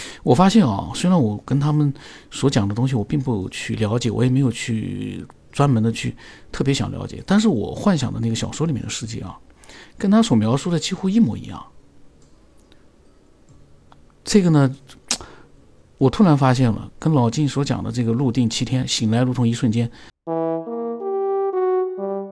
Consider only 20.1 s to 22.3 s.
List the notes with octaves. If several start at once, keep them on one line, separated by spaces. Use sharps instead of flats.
E3
A#3
G4
F#4
G3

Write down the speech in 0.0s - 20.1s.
我发现啊，虽然我跟他们所讲的东西我并不去了解，我也没有去专门的去特别想了解，但是我幻想的那个小说里面的世界啊，跟他所描述的几乎一模一样。这个呢？我突然发现了，跟老晋所讲的这个入定七天，醒来如同一瞬间，